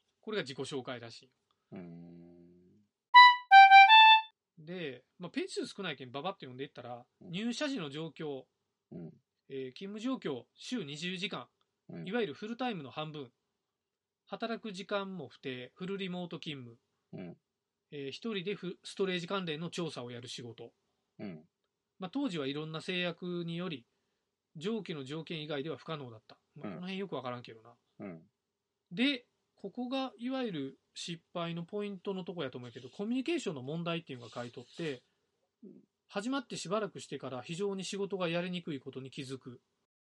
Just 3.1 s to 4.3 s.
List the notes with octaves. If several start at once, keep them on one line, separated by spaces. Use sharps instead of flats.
B5
G5
G5
A5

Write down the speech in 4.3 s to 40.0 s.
で、まあ、ページ数少ないけんババッと読んでいったら、うん入社時の状況、うん。えー勤務状況、週20時間、うんいわゆるフルタイムの半分、働く時間も不定、フルリモート勤務、うん。えー一人でフストレージ関連の調査をやる仕事。うん。まあ、当時はいろんな制約により、上記の条件以外では不可能だった。まあ、うんこの辺よくわからんけどな。うん。で、ここがいわゆる失敗のポイントのとこやと思うけど、コミュニケーションの問題っていうのが書いとってうん、始まってしばらくしてから非常に仕事がやりにくいことに気づく。